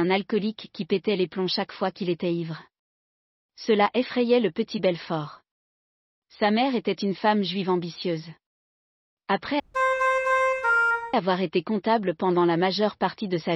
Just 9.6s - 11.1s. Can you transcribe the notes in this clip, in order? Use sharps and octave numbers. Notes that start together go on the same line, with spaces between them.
C5
C5
C5
A#4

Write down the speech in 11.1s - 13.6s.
avoir été comptable pendant la majeure partie de sa